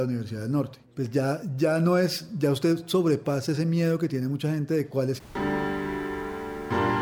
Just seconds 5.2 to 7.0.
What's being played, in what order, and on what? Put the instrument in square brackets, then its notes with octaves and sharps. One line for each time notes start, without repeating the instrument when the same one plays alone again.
[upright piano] D2 D3 G3
A#2 G3 A#3 D4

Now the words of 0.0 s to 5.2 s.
Universidad del Norte. Pues ya, ya no es, ya usted sobrepasa ese miedo que tiene mucha gente de cuál es